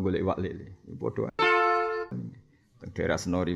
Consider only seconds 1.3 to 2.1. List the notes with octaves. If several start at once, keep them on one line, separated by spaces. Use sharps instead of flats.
F4 A4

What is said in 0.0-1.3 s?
golek wak lele. Podo